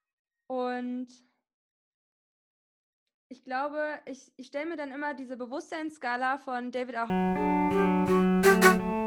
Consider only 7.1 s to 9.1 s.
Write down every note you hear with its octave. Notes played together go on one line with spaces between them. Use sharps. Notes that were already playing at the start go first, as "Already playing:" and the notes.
Already playing: F#3
D4 G#4
F#3 G4
F#3 F#4
A3 G4
F#4
A3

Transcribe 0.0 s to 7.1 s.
Und ich glaube, ich, ich stelle mir dann immer diese Bewusstseinsskala von David R.